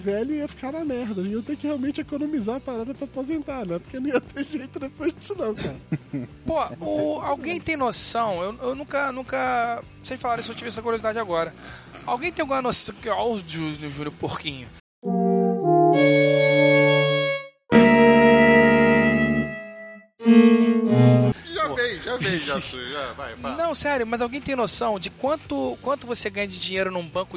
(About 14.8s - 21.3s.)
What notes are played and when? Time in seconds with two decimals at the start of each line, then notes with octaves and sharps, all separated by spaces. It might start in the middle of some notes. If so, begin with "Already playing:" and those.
15.05 F#3 A#3 G4
15.63 D#3 F4 G#4
15.95 D3 D4 C#5
17.72 D2 G#3 A#3 A#4 E5
20.22 A3 A#3
20.86 B2 G#3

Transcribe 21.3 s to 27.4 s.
Já veio, já veio, já sou, já vai, fala. Não, sério, mas alguém tem noção de quanto, quanto você ganha de dinheiro num banco